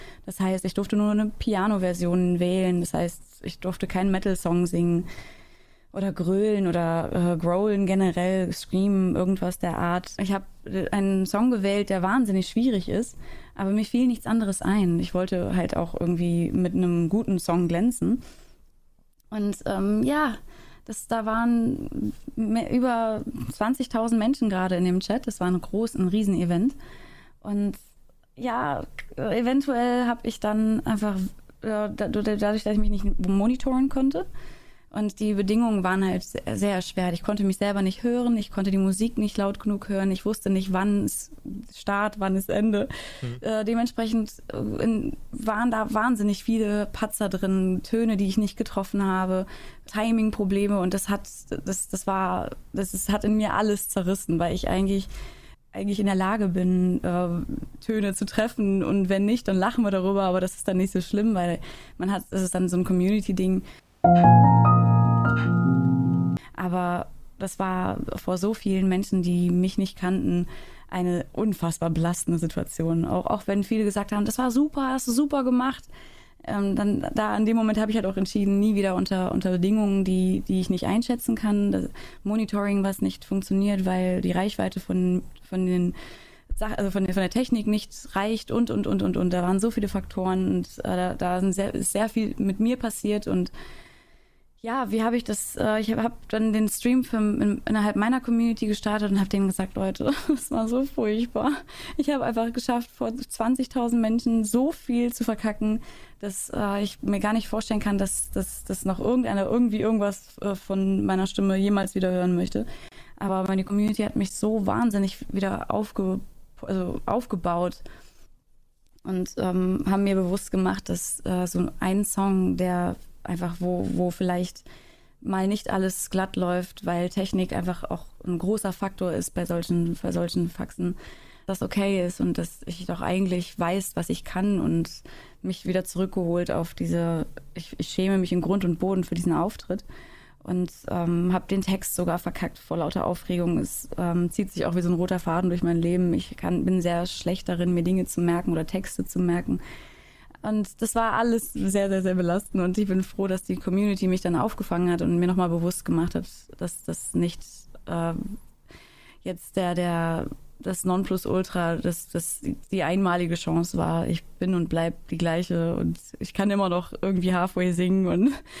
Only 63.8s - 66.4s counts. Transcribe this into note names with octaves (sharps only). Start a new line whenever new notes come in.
F3 F5
A#2 G#5
A#2 A#5
F3 D#6
A#2
A#2
A#3 F6
F3
C3
C3
F3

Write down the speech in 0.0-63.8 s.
Das heißt, ich durfte nur eine Piano-Version wählen. Das heißt, ich durfte keinen Metal-Song singen oder grölen oder äh, growlen generell, screamen, irgendwas der Art. Ich habe einen Song gewählt, der wahnsinnig schwierig ist, aber mir fiel nichts anderes ein. Ich wollte halt auch irgendwie mit einem guten Song glänzen. Und ähm, ja, das, da waren über 20.000 Menschen gerade in dem Chat. Das war ein groß, ein Riesen-Event. Und ja, eventuell habe ich dann einfach, dadurch, dass ich mich nicht monitoren konnte, und die Bedingungen waren halt sehr schwer. Ich konnte mich selber nicht hören, ich konnte die Musik nicht laut genug hören, ich wusste nicht, wann ist Start, wann ist Ende. Mhm. Äh, dementsprechend äh, in, waren da wahnsinnig viele Patzer drin, Töne, die ich nicht getroffen habe, Timing-Probleme und das hat, das, das war, das ist, hat in mir alles zerrissen, weil ich eigentlich eigentlich in der Lage bin, äh, Töne zu treffen und wenn nicht, dann lachen wir darüber, aber das ist dann nicht so schlimm, weil man hat, es ist dann so ein Community-Ding,